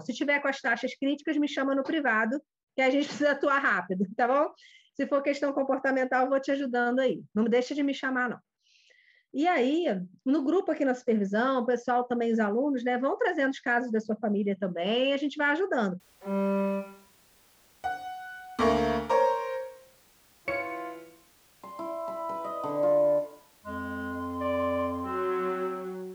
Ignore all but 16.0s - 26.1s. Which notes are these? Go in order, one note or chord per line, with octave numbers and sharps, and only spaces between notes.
G3
F#5
D2 A3 A#3 C#6
A#4 C5 C#5
E3 F4 C#5 C#7
C6
E4
B5
B4
D#5
D3
F4
F2 G#3 C6
D5
F#3 C4